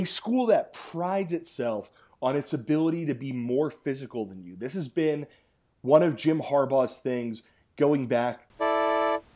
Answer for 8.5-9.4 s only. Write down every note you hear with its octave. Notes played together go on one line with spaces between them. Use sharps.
E4 A4 D5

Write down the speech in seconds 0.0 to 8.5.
school that prides itself on its ability to be more physical than you. This has been one of Jim Harbaugh's things going back